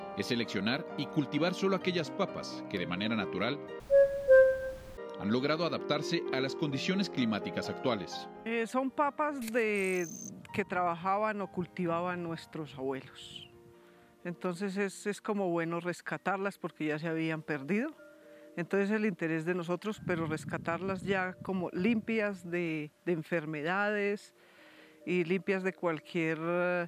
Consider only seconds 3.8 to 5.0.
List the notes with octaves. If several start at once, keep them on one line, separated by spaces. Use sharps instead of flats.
C#5
C5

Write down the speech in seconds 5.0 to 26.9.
han logrado adaptarse a las condiciones climáticas actuales. Eh, son papas de, que trabajaban o cultivaban nuestros abuelos. Entonces es, es, como bueno rescatarlas porque ya se habían perdido. Entonces el interés de nosotros, pero rescatarlas ya como limpias de, de enfermedades y limpias de cualquier